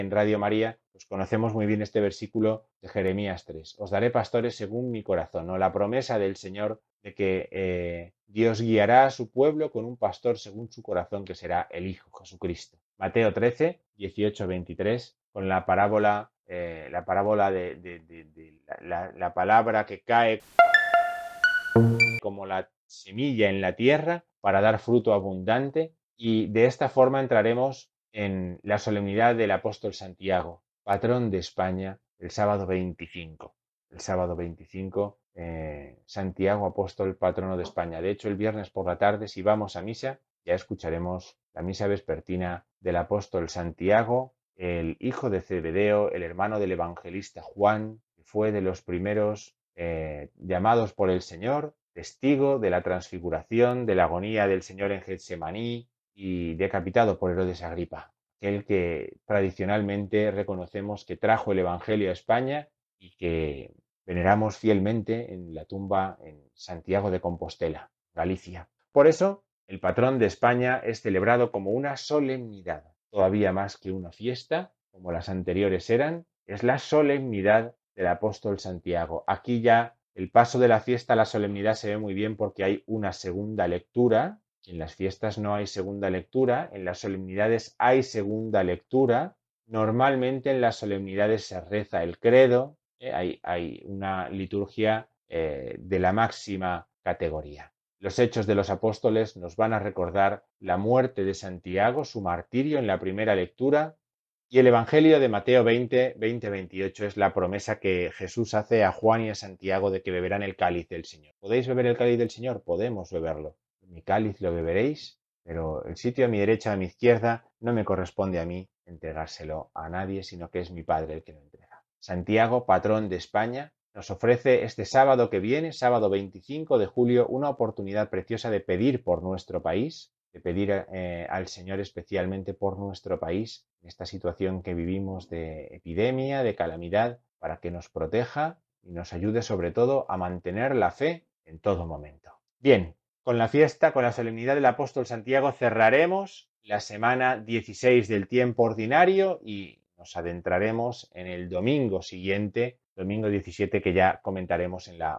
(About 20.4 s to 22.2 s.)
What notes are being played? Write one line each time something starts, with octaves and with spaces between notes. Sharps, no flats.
F5
A6
F5
F#6
A#2
D7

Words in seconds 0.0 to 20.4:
en Radio María, pues conocemos muy bien este versículo de Jeremías 3. Os daré pastores según mi corazón, o la promesa del Señor de que eh, Dios guiará a su pueblo con un pastor según su corazón, que será el Hijo Jesucristo. Mateo 13, 18, 23, con la parábola eh, la parábola de, la, palabra que cae